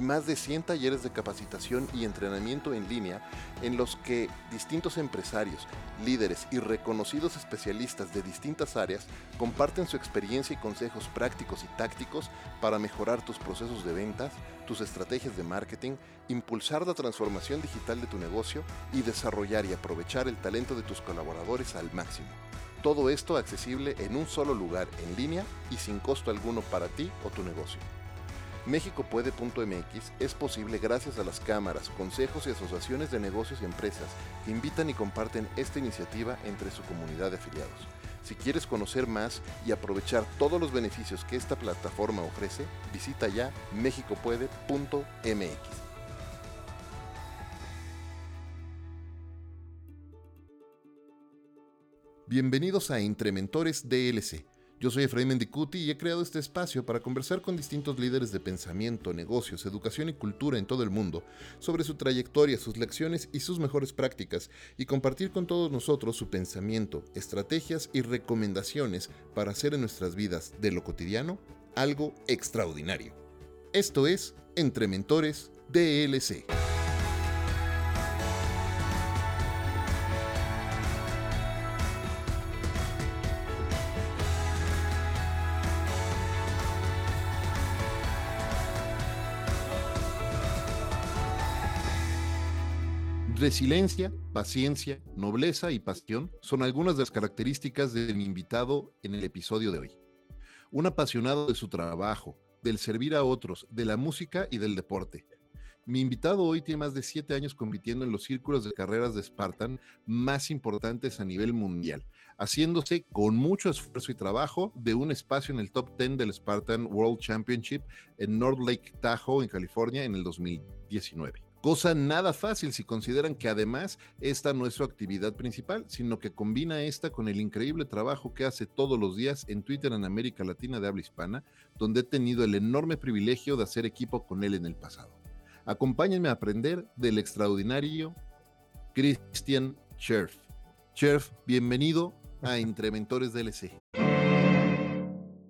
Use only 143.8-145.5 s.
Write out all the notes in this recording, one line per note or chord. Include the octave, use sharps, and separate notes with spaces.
F#2 D3 E3 F#3 A3 C5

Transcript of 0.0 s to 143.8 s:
más de 100 talleres de capacitación y entrenamiento en línea en los que distintos empresarios, líderes y reconocidos especialistas de distintas áreas comparten su experiencia y consejos prácticos y tácticos para mejorar tus procesos de ventas, tus estrategias de marketing, impulsar la transformación digital de tu negocio y desarrollar y aprovechar el talento de tus colaboradores al máximo. Todo esto accesible en un solo lugar en línea y sin costo alguno para ti o tu negocio. Méxicopuede.mx es posible gracias a las cámaras, consejos y asociaciones de negocios y empresas que invitan y comparten esta iniciativa entre su comunidad de afiliados. Si quieres conocer más y aprovechar todos los beneficios que esta plataforma ofrece, visita ya mexicopuede.mx. Bienvenidos a Entre Mentores DLC yo soy Efraín Mendicuti y he creado este espacio para conversar con distintos líderes de pensamiento, negocios, educación y cultura en todo el mundo sobre su trayectoria, sus lecciones y sus mejores prácticas y compartir con todos nosotros su pensamiento, estrategias y recomendaciones para hacer en nuestras vidas de lo cotidiano algo extraordinario. Esto es Entre Mentores DLC. Resiliencia, paciencia, nobleza y pasión son algunas de las características de mi invitado en el episodio de hoy. Un apasionado de su trabajo, del servir a otros, de la música y del deporte. Mi invitado hoy tiene más de siete años compitiendo en los círculos de carreras de Spartan más importantes a nivel mundial, haciéndose con mucho esfuerzo y trabajo de un espacio en el top 10 del Spartan World Championship en North Lake Tahoe, en California, en el 2019. Cosa nada fácil si consideran que además esta no es su actividad principal, sino que combina esta con el increíble trabajo que hace todos los días en Twitter en América Latina de habla hispana, donde he tenido el enorme privilegio de hacer equipo con él en el pasado. Acompáñenme a aprender del extraordinario Christian Scherf. Scherf, bienvenido a Entre Mentores DLC.